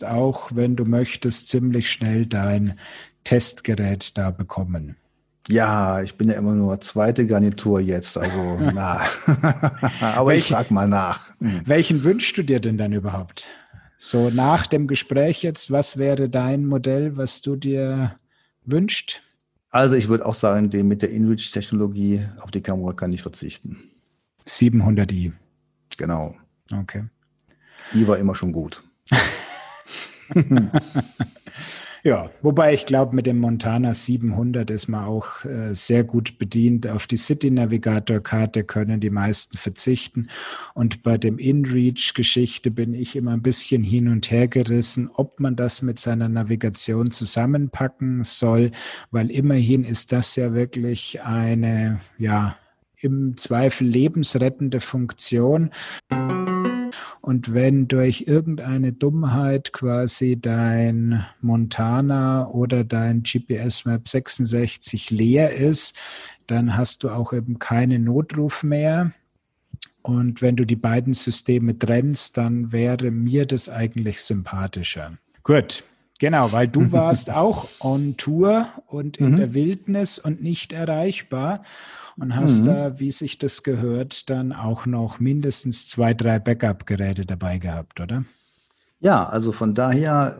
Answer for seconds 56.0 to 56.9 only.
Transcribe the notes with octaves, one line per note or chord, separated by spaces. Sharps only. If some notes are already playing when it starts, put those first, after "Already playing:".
C3
F#3
F#3
B3